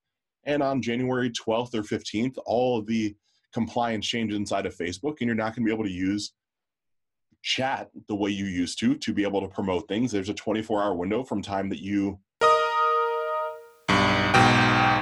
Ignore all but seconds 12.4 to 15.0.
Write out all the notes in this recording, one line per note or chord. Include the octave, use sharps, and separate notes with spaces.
A#4 D#5 D#6
B1 G2
B1 G#2 B2 G5